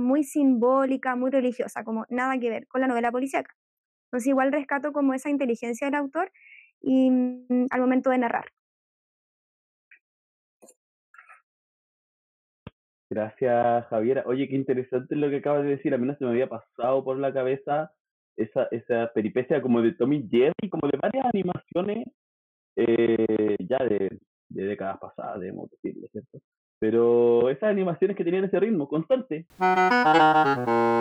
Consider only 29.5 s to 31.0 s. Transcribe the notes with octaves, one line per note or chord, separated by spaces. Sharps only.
F#3
F#3
B3
D#3
E3
D#3
D#3
C#3
B2
A#2